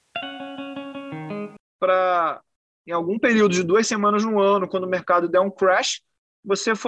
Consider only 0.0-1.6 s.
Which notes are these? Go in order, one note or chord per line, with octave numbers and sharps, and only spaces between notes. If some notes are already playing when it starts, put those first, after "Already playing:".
F5
C#4 F#5
C#4
C#4
C#4
C#4
D#3
G#3